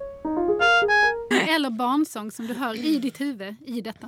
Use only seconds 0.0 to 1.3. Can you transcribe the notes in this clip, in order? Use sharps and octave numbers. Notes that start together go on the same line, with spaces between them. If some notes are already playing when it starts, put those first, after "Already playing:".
Already playing: C#5
D#4
F4
G#4
A#4 F5
G#4
G#5
A#4